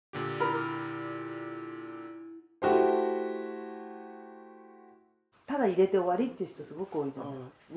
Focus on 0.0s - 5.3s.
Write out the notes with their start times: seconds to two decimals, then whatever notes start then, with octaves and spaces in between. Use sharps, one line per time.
0.13 A#2 D3 G4
0.40 E4 A#4 B5
2.62 A3 E4 F#4 G4 C5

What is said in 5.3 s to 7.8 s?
ただ入れて終わりっていう人すごく多いじゃないうん。